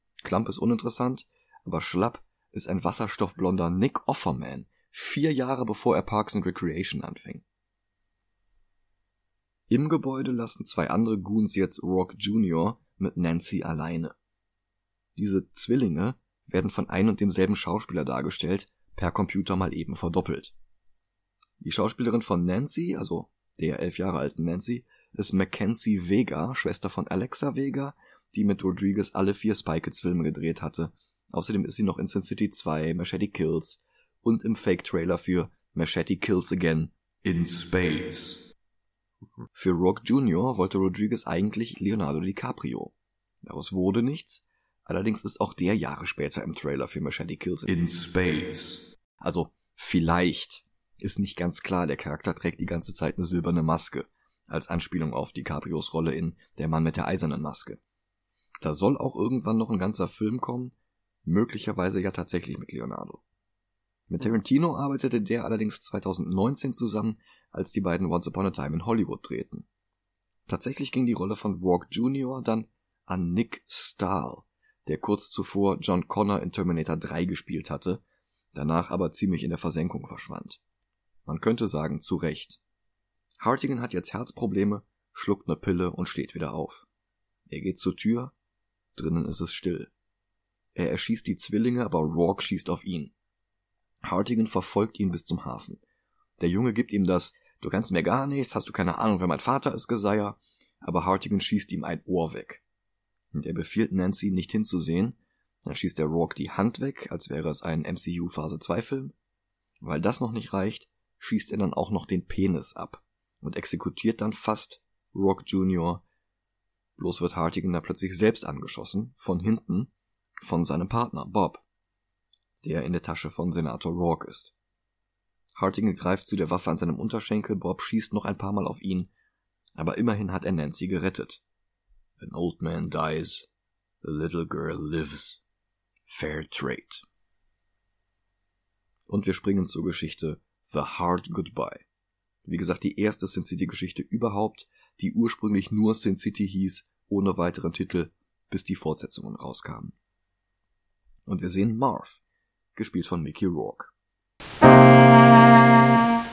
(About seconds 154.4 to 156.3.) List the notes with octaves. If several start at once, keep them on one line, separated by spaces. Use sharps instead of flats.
C3 A#3 D#4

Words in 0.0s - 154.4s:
Klamp ist uninteressant, aber Schlapp ist ein wasserstoffblonder Nick Offerman, vier Jahre bevor er Parks and Recreation anfing. Im Gebäude lassen zwei andere Goons jetzt Rock Jr. mit Nancy alleine. Diese Zwillinge werden von ein und demselben Schauspieler dargestellt, per Computer mal eben verdoppelt. Die Schauspielerin von Nancy, also der elf Jahre alten Nancy, ist Mackenzie Vega, Schwester von Alexa Vega, die mit Rodriguez alle vier Spy Kids Filme gedreht hatte. Außerdem ist sie noch in Sin City 2, Machete Kills und im Fake-Trailer für Machete Kills Again in Space. Für Rock Jr. wollte Rodriguez eigentlich Leonardo DiCaprio. Daraus wurde nichts, Allerdings ist auch der Jahre später im Trailer für Machete Kills in Space. Also vielleicht ist nicht ganz klar, der Charakter trägt die ganze Zeit eine silberne Maske, als Anspielung auf DiCaprios Rolle in Der Mann mit der eisernen Maske. Da soll auch irgendwann noch ein ganzer Film kommen, möglicherweise ja tatsächlich mit Leonardo. Mit Tarantino arbeitete der allerdings 2019 zusammen, als die beiden Once Upon a Time in Hollywood drehten. Tatsächlich ging die Rolle von Rock Jr. dann an Nick Stahl, der kurz zuvor John Connor in Terminator 3 gespielt hatte, danach aber ziemlich in der Versenkung verschwand. Man könnte sagen, zu Recht. Hartigan hat jetzt Herzprobleme, schluckt ne Pille und steht wieder auf. Er geht zur Tür, drinnen ist es still. Er erschießt die Zwillinge, aber Rourke schießt auf ihn. Hartigan verfolgt ihn bis zum Hafen. Der Junge gibt ihm das, du kannst mir gar nichts, hast du keine Ahnung, wer mein Vater ist, Geseier, aber Hartigan schießt ihm ein Ohr weg. Und er befiehlt Nancy, nicht hinzusehen, dann schießt der Rourke die Hand weg, als wäre es ein MCU Phase 2 Film. Weil das noch nicht reicht, schießt er dann auch noch den Penis ab und exekutiert dann fast Rourke Jr. Bloß wird Hartigan da plötzlich selbst angeschossen, von hinten, von seinem Partner Bob, der in der Tasche von Senator Rourke ist. Hartigan greift zu der Waffe an seinem Unterschenkel, Bob schießt noch ein paar Mal auf ihn, aber immerhin hat er Nancy gerettet. An old man dies, a little girl lives. Fair trade. Und wir springen zur Geschichte The Hard Goodbye. Wie gesagt, die erste Sin City Geschichte überhaupt, die ursprünglich nur Sin City hieß, ohne weiteren Titel, bis die Fortsetzungen rauskamen. Und wir sehen Marv, gespielt von Mickey Rourke.